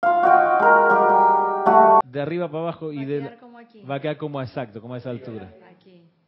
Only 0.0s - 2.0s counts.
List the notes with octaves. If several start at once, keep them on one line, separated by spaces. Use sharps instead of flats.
F4 F5
F#4 D#5 G5
G#3 A#4
G3 G4
G5
G3 A3 F#4